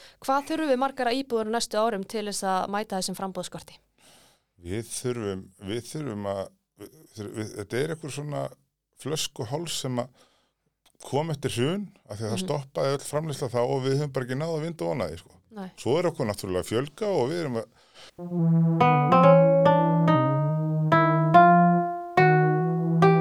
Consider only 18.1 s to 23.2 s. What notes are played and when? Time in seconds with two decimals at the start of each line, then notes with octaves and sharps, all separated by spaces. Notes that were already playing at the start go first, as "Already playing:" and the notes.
18.18 F3
18.31 F3
18.39 E3
18.80 D#3 B3
18.95 D3
19.09 F3 C4
19.23 E3 C#4
19.65 D4
20.08 D#4
20.15 C3
20.26 C#3
20.39 D3
20.50 D#3
20.92 D#3 E4
21.34 F3 F4
22.17 D#3 F#4
22.60 E3
23.02 G4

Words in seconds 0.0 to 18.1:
Hvað þurfum við margara íbúður næstu árum til þess að mæta þessum frambóðskorti? við þurfum við þurfum að við, við, þetta er eitthvað svona flöskuháls sem að kom eftir hrun af því að það stoppaði öll framleysla þá og við höfum bara ekki náða vind og onaði sko. Svo er okkur náttúrulega fjölga og við erum að